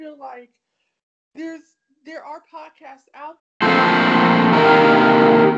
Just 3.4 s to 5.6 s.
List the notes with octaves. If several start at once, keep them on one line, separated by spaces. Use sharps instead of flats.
A#2 F3 A3 C4 A4 C5
C3 D#3 A#3 G4 A#4